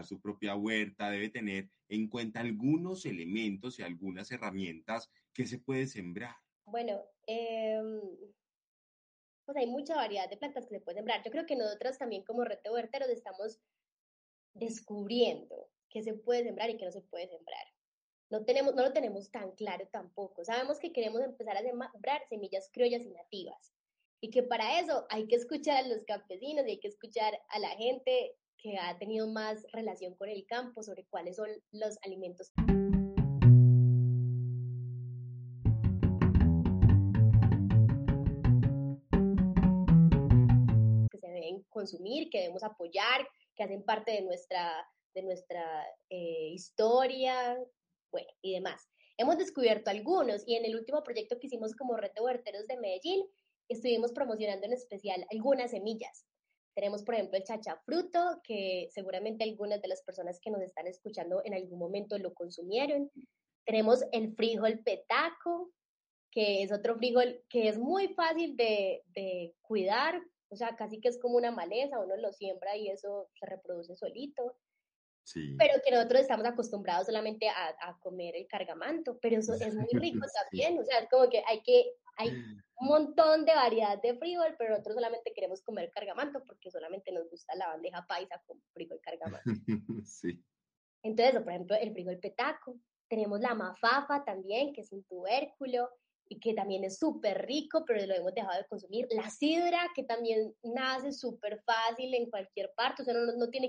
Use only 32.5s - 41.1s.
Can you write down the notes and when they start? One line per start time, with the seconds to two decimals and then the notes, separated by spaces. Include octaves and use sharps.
32.58 A3
32.68 G3
32.93 G3
33.17 C#3
33.42 B2
35.65 A2
35.84 F#2
36.03 F#2
36.21 F#2
36.35 F#2
36.40 E2
36.65 F#2
36.82 A2
36.89 G2
37.15 A2
37.33 A2
37.42 F#2
37.52 G2
37.70 A2
37.89 C#3
38.08 C#3
38.26 C#3
38.44 B2
38.63 C#3
39.13 G3
39.38 F#3
39.57 G3
39.63 F#3
39.88 E3
40.12 C#3
40.30 B2
40.49 B2
40.68 A2